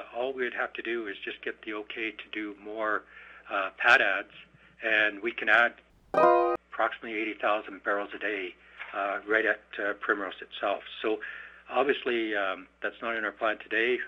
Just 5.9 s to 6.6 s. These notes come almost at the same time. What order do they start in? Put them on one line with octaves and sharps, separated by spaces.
G5 D#5 B4 F4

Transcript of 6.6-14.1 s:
approximately 80,000 barrels a day uh, right at uh, Primrose itself. So obviously um, that's not in our plan today.